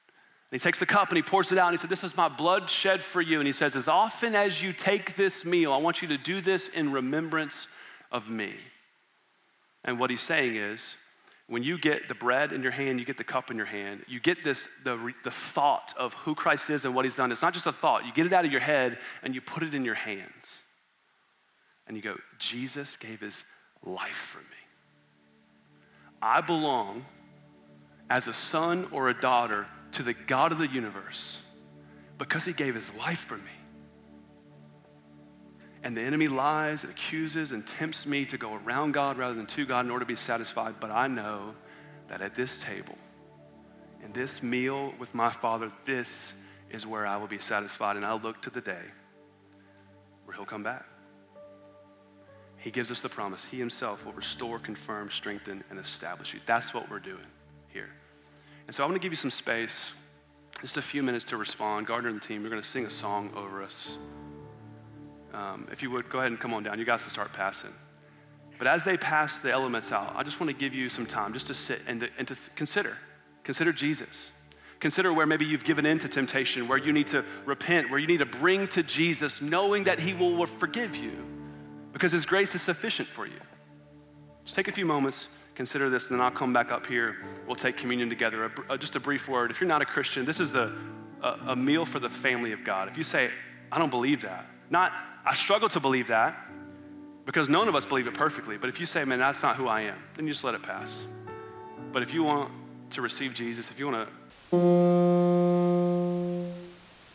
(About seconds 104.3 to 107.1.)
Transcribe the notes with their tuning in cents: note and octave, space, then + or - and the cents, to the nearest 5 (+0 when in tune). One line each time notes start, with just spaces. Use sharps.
F3 +10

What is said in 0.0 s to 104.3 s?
He takes the cup and he pours it out and he said, This is my blood shed for you. And he says, As often as you take this meal, I want you to do this in remembrance of me. And what he's saying is, when you get the bread in your hand, you get the cup in your hand, you get this, the, the thought of who Christ is and what he's done. It's not just a thought. You get it out of your head and you put it in your hands. And you go, Jesus gave his life for me. I belong as a son or a daughter to the God of the universe because he gave his life for me. And the enemy lies and accuses and tempts me to go around God rather than to God in order to be satisfied. But I know that at this table, in this meal with my Father, this is where I will be satisfied. And I look to the day where he'll come back. He gives us the promise. He himself will restore, confirm, strengthen, and establish you. That's what we're doing here. And so I'm going to give you some space, just a few minutes to respond. Gardner and the team, you're going to sing a song over us. Um, if you would, go ahead and come on down. You guys can start passing. But as they pass the elements out, I just want to give you some time just to sit and to, and to th- consider. Consider Jesus. Consider where maybe you've given in to temptation, where you need to repent, where you need to bring to Jesus, knowing that He will forgive you because His grace is sufficient for you. Just take a few moments, consider this, and then I'll come back up here. We'll take communion together. A, uh, just a brief word. If you're not a Christian, this is the, a, a meal for the family of God. If you say, I don't believe that, not, I struggle to believe that, because none of us believe it perfectly. But if you say, man, that's not who I am, then you just let it pass. But if you want to receive Jesus, if you want to